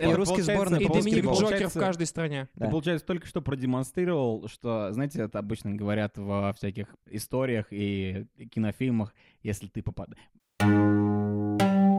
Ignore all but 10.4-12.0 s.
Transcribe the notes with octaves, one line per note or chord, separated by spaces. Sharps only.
G#2
G3